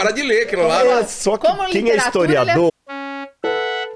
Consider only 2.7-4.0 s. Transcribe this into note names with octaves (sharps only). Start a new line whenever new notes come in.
C#4
A4 B4 E5 F#5